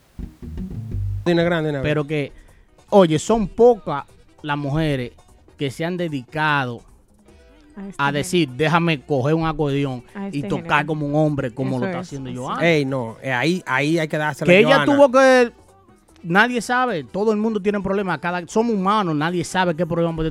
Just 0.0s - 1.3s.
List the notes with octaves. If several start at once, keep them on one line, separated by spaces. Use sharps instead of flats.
D#4 E4
D#2 F3
F#3
A2 C#3
G1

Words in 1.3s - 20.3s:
denigrando, denigrando. Pero que, oye, son pocas las mujeres que se han dedicado a decir, déjame coger un acordeón A y este tocar género. como un hombre, como Eso lo está es, haciendo sí. Joana. Ey, no, eh, ahí, ahí hay que dársela Que ella Johanna. tuvo que. Nadie sabe, todo el mundo tiene problemas, cada, somos humanos, nadie sabe qué problema puede